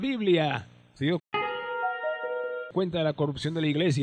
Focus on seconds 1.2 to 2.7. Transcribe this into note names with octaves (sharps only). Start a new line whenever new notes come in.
G#4
A#4 B4
B4
F#5
D#5
B4
B4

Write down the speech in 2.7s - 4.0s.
cuenta de la corrupción de la iglesia